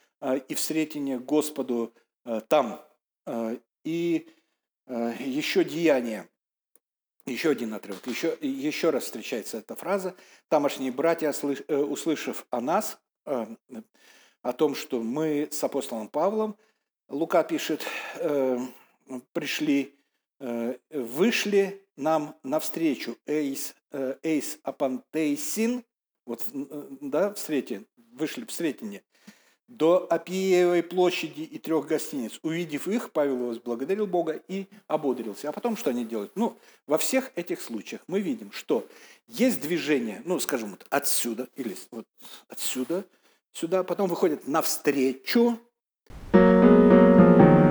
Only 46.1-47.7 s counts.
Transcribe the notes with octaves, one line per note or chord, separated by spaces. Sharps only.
F#3 A#3
G#3 B3
F#3 A#3
F3 G#3
D#3 F#3